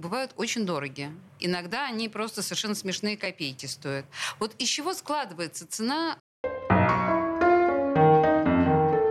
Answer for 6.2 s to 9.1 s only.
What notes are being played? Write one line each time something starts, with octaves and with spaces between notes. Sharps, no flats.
C5
B1
C#6
E4
F4
C#4
D#3
D#4
F2
D#3
A4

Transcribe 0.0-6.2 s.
бывают очень дорогие. Иногда они просто совершенно смешные копейки стоят. Вот из чего складывается цена